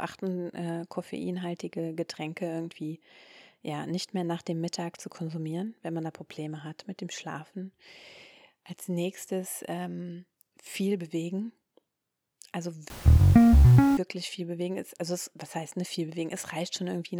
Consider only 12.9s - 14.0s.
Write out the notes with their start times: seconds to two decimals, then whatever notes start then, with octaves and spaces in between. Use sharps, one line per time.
13.06 D#1
13.19 F#1
13.36 A#3
13.52 C#2
13.64 B2
13.78 C#4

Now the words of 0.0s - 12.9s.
achten, äh, koffeinhaltige Getränke irgendwie ja nicht mehr nach dem Mittag zu konsumieren, wenn man da Probleme hat mit dem Schlafen. Als nächstes ähm, viel bewegen. Also